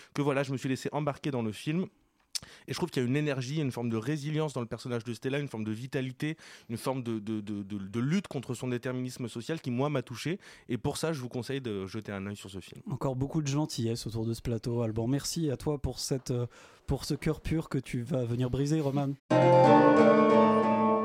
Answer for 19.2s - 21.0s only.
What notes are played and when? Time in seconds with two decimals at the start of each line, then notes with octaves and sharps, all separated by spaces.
19.30 C3 F3 C4 D#4
19.42 F4
19.52 G4
19.64 D#3 A3 D4
19.96 D#3 A3 D4
20.29 A2 A3 D#4 A4
20.62 A2 A3 D#4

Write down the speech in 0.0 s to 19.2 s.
que voilà je me suis laissé embarquer dans le film et je trouve qu'il y a une énergie, une forme de résilience dans le personnage de Stella, une forme de vitalité, une forme de, de, de, lutte contre son déterminisme social qui, moi, m'a touché. Et pour ça, je vous conseille de jeter un œil sur ce film. Encore beaucoup de gentillesse autour de ce plateau, Alban. Merci à toi pour, cette, euh, pour ce cœur pur que tu vas venir briser, Roman.